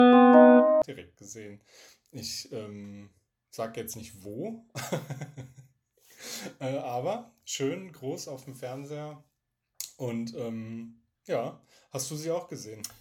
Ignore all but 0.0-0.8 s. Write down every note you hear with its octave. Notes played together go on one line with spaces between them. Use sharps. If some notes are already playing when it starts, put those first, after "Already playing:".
Already playing: B3
C4
D#4